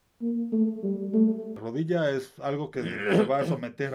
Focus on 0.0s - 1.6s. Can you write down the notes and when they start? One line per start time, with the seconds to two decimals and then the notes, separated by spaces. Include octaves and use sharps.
0.21 A#3
0.52 A3
0.83 G3
1.14 A3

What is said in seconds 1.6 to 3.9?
rodilla. Es algo que se va a someter